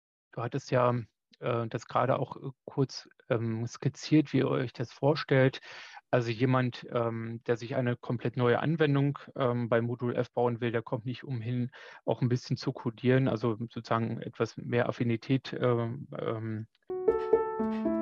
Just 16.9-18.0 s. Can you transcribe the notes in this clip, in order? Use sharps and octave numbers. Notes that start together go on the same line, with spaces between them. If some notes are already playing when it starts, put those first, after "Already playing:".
Already playing: F#4
A4
A4
A3
E4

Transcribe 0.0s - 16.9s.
du hattest ja äh, das gerade auch kurz ähm, skizziert, wie ihr euch das vorstellt. Also jemand, ähm, der sich eine komplett neue Anwendung ähm, bei Modul F bauen will, der kommt nicht umhin, auch ein bisschen zu codieren, also sozusagen etwas mehr Affinität, äh, ähm,